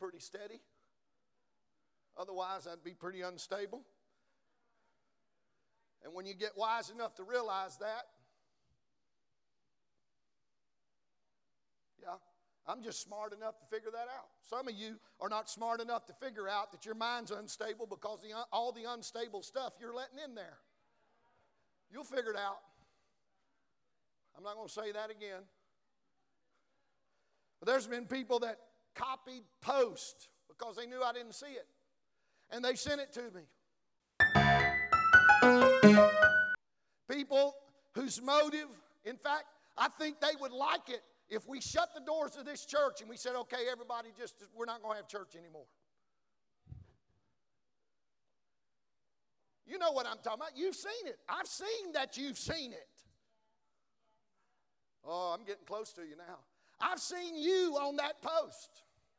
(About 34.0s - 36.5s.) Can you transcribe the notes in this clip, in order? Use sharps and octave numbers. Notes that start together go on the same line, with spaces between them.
A6
C#2
B6
E6
F#6
G#5
B3
C5
G#3
D#5
F#6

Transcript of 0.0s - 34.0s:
pretty steady. Otherwise, I'd be pretty unstable. And when you get wise enough to realize that, Yeah, I'm just smart enough to figure that out. Some of you are not smart enough to figure out that your mind's unstable because the, all the unstable stuff you're letting in there. You'll figure it out. I'm not going to say that again. But there's been people that copied post because they knew I didn't see it. And they sent it to me.